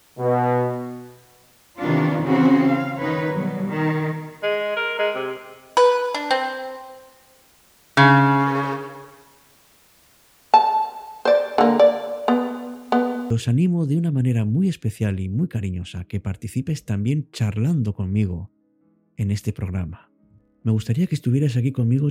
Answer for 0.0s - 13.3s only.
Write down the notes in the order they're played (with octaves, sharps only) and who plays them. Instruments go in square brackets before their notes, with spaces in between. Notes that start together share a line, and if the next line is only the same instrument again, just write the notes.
[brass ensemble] B2
[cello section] C3 D#3 E3 B3 D4 F4
C#3 E3 C4 C#4 F#4
F5
D#3 D#4 B4 C#5
B2 F#3 G3
D#3
[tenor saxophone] G#3
A#4
G#3
C3
[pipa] B4
D4
C4
[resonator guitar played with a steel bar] C#3
[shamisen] A5
C5 D5
D3 A#3
D5
B3
B3